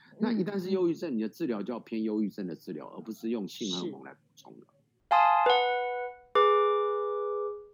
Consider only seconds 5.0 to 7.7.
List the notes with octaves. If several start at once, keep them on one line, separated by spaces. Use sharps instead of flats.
F5 G#5 A5 C6 D#6
B4 F#5
G#4 B4 D6